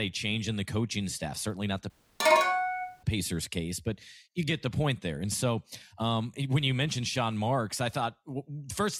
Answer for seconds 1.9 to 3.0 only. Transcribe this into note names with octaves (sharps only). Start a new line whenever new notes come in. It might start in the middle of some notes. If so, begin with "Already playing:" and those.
D5
D#4
F4
C#5
F#5